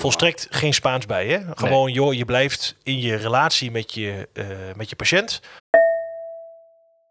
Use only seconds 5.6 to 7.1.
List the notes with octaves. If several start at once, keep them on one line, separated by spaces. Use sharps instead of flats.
E5